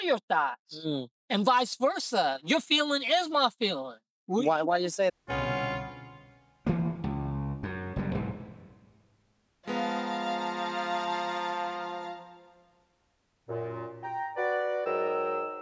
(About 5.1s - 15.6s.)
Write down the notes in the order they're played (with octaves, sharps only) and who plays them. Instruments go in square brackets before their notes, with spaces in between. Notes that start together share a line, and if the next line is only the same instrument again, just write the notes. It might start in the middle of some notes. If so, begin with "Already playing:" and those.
[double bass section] C2 B2 D3 [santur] G#3 B3 [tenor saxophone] C#4 [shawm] F4
[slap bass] E3 F3 A#3
C#2
F#2
F#1 F#2 G3
B1 G#2 E3
[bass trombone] F3 [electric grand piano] G#3 B3 [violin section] F5 A5 A#5
[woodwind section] F#2 A#2
G5 A#5
F#4 B4 D5
G#2 F#3 A#4 D#5 G5 E6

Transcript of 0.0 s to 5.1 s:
your thoughts. Mm. And vice versa. Your feeling is my feeling. We, Why why you say